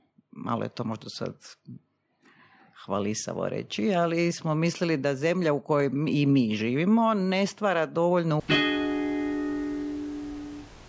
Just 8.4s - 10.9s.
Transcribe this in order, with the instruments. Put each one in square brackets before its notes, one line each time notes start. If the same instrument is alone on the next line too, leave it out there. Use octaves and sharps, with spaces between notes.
[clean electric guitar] D4 F#4 G#4 D#5